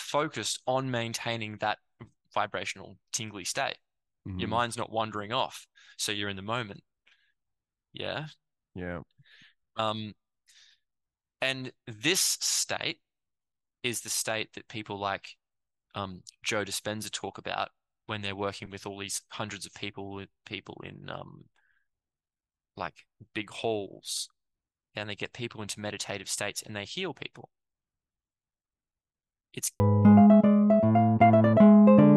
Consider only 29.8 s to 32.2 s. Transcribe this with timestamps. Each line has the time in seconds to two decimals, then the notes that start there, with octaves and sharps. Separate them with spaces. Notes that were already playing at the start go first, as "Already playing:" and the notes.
Already playing: G#2 B4
30.05 G#3
30.17 F5
30.30 E5
30.43 G#3 D5
30.70 E5
30.83 A2
30.95 F5
31.20 A2 F5
31.33 E5
31.44 D5
31.57 G#3 E5
31.87 C5
31.98 D3 D5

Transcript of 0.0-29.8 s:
focused on maintaining that vibrational tingly state. Your Mhm. mind's not wandering off, so you're in the moment. Yeah. Yeah. Um, and this state is the state that people like um, Joe Dispenza talk about when they're working with all these hundreds of people people in um, like big halls, and they get people into meditative states and they heal people. It's